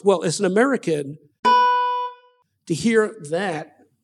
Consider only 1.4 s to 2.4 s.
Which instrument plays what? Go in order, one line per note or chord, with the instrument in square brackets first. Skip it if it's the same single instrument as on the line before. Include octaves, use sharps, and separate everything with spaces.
[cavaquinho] B4